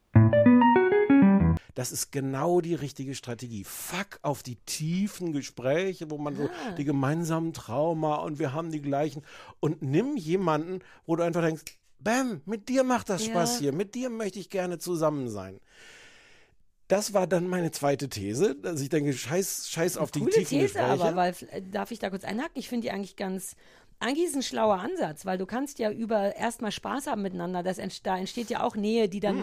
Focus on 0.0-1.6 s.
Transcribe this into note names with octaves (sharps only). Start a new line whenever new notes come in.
A2
D5
B3
A#5
F#4
G#4
C#4
G3
E2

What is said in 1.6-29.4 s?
das ist genau die richtige Strategie. Fuck auf die tiefen Gespräche, wo man so Ah. die gemeinsamen Trauma und wir haben die gleichen und nimm jemanden, wo du einfach denkst, bam, mit dir macht das Ja. Spaß hier, mit dir möchte ich gerne zusammen sein. Das war dann meine zweite These, dass ich denke, scheiß, scheiß auf die Coole tiefen These, Gespräche. aber weil, äh, darf ich da kurz einhaken? Ich finde die eigentlich ganz, eigentlich ist es ein schlauer Ansatz, weil du kannst ja über erstmal Spaß haben miteinander. Das ent, da entsteht ja auch Nähe, die dann Hm.